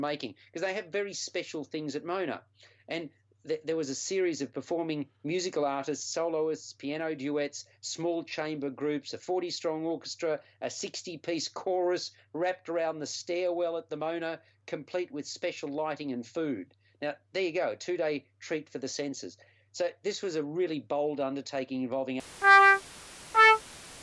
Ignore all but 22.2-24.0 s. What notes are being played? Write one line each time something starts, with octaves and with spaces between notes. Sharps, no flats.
G4
A4